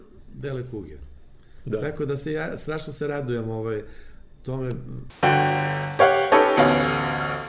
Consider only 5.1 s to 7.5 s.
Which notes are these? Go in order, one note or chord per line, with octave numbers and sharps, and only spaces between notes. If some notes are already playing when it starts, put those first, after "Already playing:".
G1 D3 F#4 G5
G4 C#5 F5 F#5
C#4 D#4 G4 A4 B4 C#5
A1 D2 B3 C#4 F5